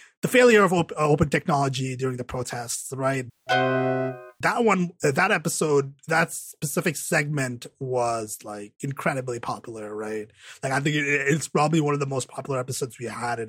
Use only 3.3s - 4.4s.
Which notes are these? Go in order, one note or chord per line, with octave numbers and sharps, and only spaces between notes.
C3 F#4 C5 D#5 E5